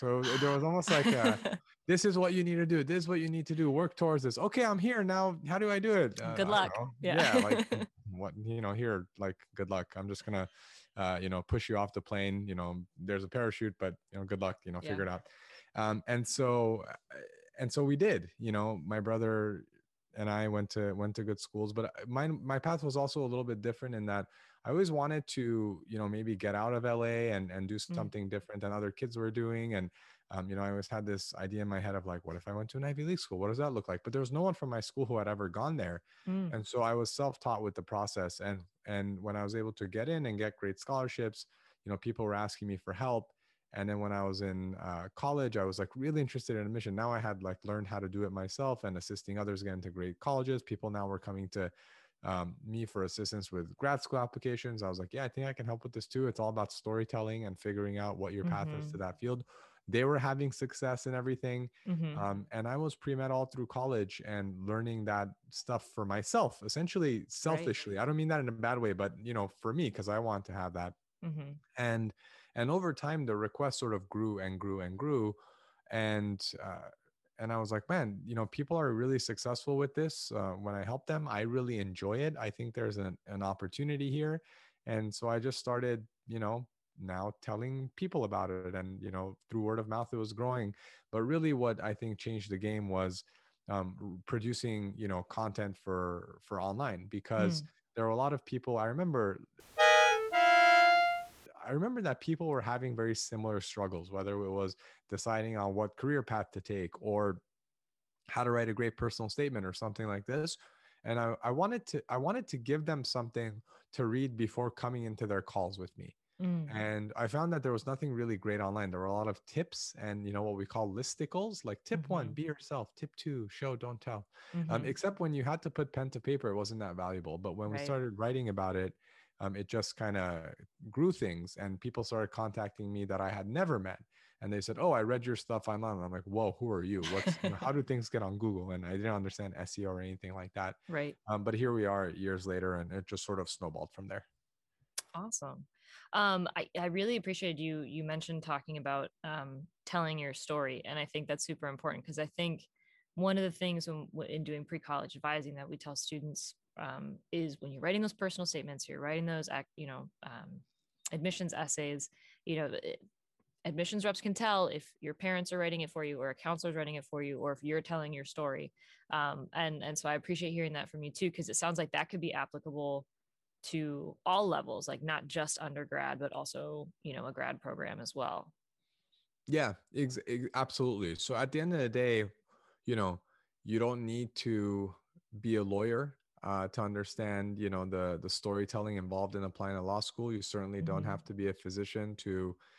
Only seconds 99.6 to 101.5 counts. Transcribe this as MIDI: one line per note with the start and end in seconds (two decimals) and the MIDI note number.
99.79 100.12 70
99.79 100.12 71
99.79 100.04 75
99.79 100.12 80
100.10 100.27 69
100.33 101.00 64
100.33 101.00 65
100.33 101.24 77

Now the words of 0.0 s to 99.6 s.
So there was almost like, a, this is what you need to do. This is what you need to do. Work towards this. Okay, I'm here now. How do I do it? Uh, good luck. Yeah. yeah. Like what, you know, here, like, good luck. I'm just going to, uh, you know, push you off the plane. You know, there's a parachute, but, you know, good luck, you know, yeah. figure it out. Um, and so, uh, and so we did, you know, my brother and I went to, went to good schools, but my, my path was also a little bit different in that I always wanted to, you know, maybe get out of LA and and do mm. something mm. different than other kids were doing. And um, you know, I always had this idea in my head of like, what if I went to an Ivy League school? What does that look like? But there was no one from my school who had ever gone there, mm. and so I was self-taught with the process. And and when I was able to get in and get great scholarships, you know, people were asking me for help. And then when I was in uh, college, I was like really interested in admission. Now I had like learned how to do it myself and assisting others get into great colleges. People now were coming to um, me for assistance with grad school applications. I was like, yeah, I think I can help with this too. It's all about storytelling and figuring out what your path mm-hmm. is to mm-hmm. that field. They were having success and everything. Mm-hmm. Um, and I was pre med all through college and learning that stuff for myself, essentially selfishly. Right. I don't mean that in a bad way, but you know, for me, because I want to have that. Mm-hmm. And and over time, the request sort of grew and grew and grew. And uh, and I was like, man, you know, people are really successful with this. Uh, when I help them, I really enjoy it. I think there's an, an opportunity here. And so I just started, you know, now telling people about it. And, you know, through word of mouth, it was growing. But really, what I think changed the game was um, producing, you know, content for for online because. Mm. There were a lot of people. I remember.